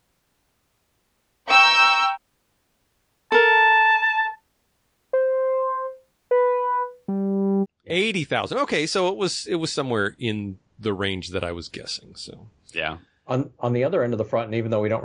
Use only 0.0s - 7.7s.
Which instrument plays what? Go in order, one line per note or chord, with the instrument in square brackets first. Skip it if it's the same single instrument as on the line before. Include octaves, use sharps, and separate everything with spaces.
[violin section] G5 A#5 C#6 E6 G6
[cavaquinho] A4 A#4 [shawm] A5
[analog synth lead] C5
B4
G3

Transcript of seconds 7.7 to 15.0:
80,000. Okay. So it was, it was somewhere in the range that I was guessing. So yeah, On on the other end of the front, and even though we don't